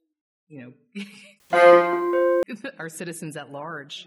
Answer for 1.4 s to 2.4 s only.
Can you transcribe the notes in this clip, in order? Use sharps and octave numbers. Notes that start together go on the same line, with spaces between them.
F3 F5
F4
F4
C5